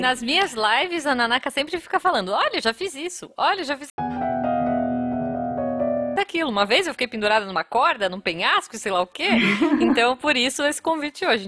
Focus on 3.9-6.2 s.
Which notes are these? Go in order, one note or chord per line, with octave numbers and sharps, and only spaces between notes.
E2 F#5 G#5
G5
E5 F#5
B2
D#5 F5
E2
E5 F#5
B2
E5 F#5
E2
D#5 F5
B2
C#5 D#5
B2 D5 E5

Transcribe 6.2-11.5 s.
aquilo. Uma vez eu fiquei pendurada numa corda, num penhasco, sei lá o quê. Então, por isso esse convite hoje.